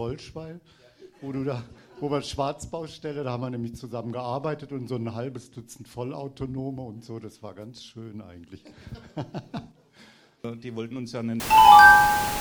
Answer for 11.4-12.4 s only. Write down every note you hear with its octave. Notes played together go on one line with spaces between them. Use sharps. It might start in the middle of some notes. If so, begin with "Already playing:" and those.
A5
B5
G#5
D6
G6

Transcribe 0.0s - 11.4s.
Bolschweil, wo du da, wir Schwarzbaustelle, da haben wir nämlich zusammen gearbeitet und so ein halbes Dutzend Vollautonome und so, das war ganz schön eigentlich. Die wollten uns ja